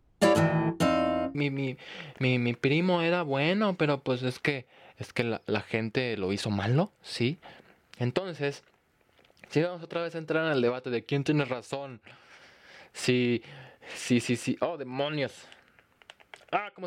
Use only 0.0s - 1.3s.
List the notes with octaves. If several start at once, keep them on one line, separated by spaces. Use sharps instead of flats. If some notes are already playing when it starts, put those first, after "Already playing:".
E4 G4 C#5 D5 F5
D2 A2 D#3 E3
E2 C4 D#4 F5